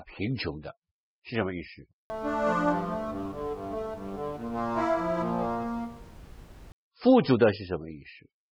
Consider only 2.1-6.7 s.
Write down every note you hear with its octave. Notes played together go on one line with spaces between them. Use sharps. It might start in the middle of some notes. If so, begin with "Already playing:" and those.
Already playing: A3
D4
F3
G2
A3
G2
D3
G2
A3
G2
D3
A#2
A#3
E4
F3
A#2
A#3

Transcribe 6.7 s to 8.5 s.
富足的是什么意思？